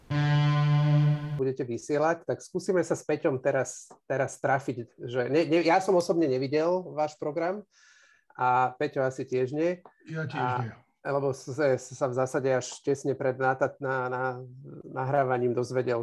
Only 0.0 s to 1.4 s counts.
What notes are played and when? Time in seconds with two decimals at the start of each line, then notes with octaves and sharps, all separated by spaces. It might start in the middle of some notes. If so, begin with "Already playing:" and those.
0.11 D3